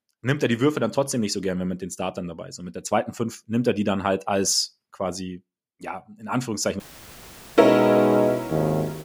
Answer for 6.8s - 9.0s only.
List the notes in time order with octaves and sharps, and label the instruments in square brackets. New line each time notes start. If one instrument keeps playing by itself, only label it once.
[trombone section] B2 G#3 D#4 [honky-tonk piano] C#4 E4 A#4
[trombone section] G#1 D#2 D#3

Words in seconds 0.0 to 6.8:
nimmt er die Würfe dann trotzdem nicht so gern, wenn er mit den Startern dabei ist. Und mit der zweiten fünf nimmt er die dann halt als quasi ja, in Anführungszeichen